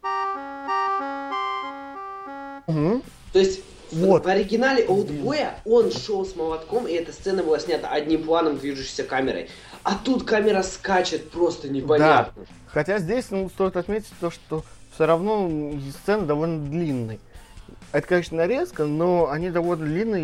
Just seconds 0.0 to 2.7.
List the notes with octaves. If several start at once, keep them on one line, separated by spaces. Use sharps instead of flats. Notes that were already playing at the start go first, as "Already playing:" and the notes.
G4 A#5
C#4
G4 A#5
C#4
G4 C6
C#4
G4
C#4